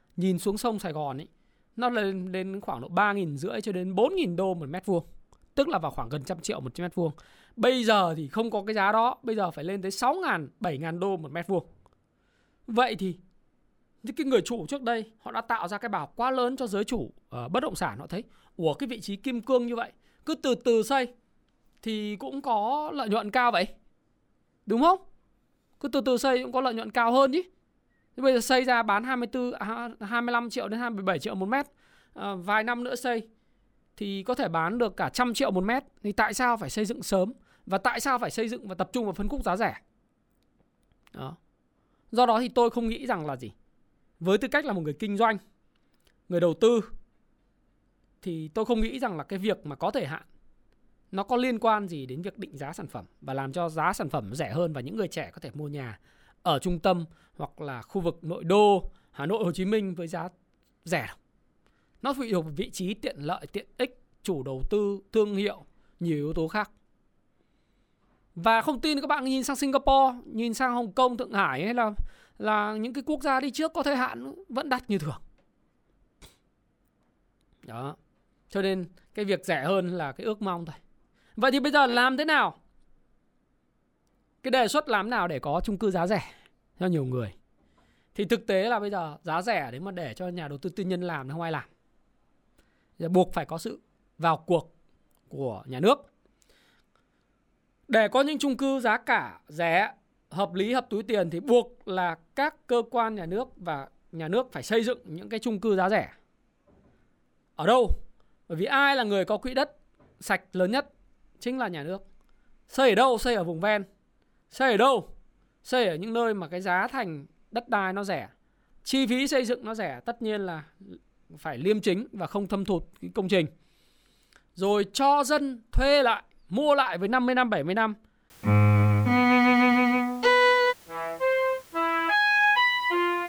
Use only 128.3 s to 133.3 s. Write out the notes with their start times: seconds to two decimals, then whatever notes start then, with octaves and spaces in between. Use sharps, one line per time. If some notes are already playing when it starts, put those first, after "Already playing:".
128.44 G#2
129.07 B3
130.22 B4
130.89 E3
131.21 C5
131.74 E4
132.09 G#5
132.55 B5
132.91 F4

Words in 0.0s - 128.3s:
nhìn xuống sông Sài Gòn ấy nó lên đến khoảng độ ba nghìn rưỡi cho đến bốn nghìn đô một mét vuông tức là vào khoảng gần trăm triệu một mét vuông. Bây giờ thì không có cái giá đó, bây giờ phải lên tới 6 ngàn, 7 ngàn đô một mét vuông. Vậy thì những cái người chủ trước đây họ đã tạo ra cái bảo quá lớn cho giới chủ uh, bất động sản họ thấy ủa cái vị trí kim cương như vậy cứ từ từ xây thì cũng có lợi nhuận cao vậy. Đúng không? Cứ từ từ xây cũng có lợi nhuận cao hơn chứ thế bây giờ xây ra bán 24 25 à, triệu đến 27 triệu một mét à, vài năm nữa xây thì có thể bán được cả trăm triệu một mét. Thì tại sao phải xây dựng sớm? Và tại sao phải xây dựng và tập trung vào phân khúc giá rẻ? Đó do đó thì tôi không nghĩ rằng là gì với tư cách là một người kinh doanh người đầu tư thì tôi không nghĩ rằng là cái việc mà có thời hạn nó có liên quan gì đến việc định giá sản phẩm và làm cho giá sản phẩm rẻ hơn và những người trẻ có thể mua nhà ở trung tâm hoặc là khu vực nội đô Hà Nội Hồ Chí Minh với giá rẻ đâu. Nó phụ thuộc vị trí tiện lợi, tiện ích, chủ đầu tư, thương hiệu, nhiều yếu tố khác. Và không tin các bạn nhìn sang Singapore, nhìn sang Hồng Kông, Thượng Hải hay là là những cái quốc gia đi trước có thời hạn vẫn đặt như thường. Đó. Cho nên cái việc rẻ hơn là cái ước mong thôi. Vậy thì bây giờ làm thế nào? Cái đề xuất làm nào để có chung cư giá rẻ cho nhiều người? Thì thực tế là bây giờ giá rẻ đấy mà để cho nhà đầu tư tư nhân làm thì không ai làm. Giờ buộc phải có sự vào cuộc của nhà nước. Để có những chung cư giá cả rẻ, hợp lý, hợp túi tiền thì buộc là các cơ quan nhà nước và nhà nước phải xây dựng những cái chung cư giá rẻ. Ở đâu? Bởi vì ai là người có quỹ đất sạch lớn nhất? Chính là nhà nước. Xây ở đâu? Xây ở vùng ven. Xây ở đâu? Xây ở những nơi mà cái giá thành đất đai nó rẻ. Chi phí xây dựng nó rẻ, tất nhiên là phải liêm chính và không thâm thụt cái công trình. Rồi cho dân thuê lại, mua lại với 50 năm, 70 năm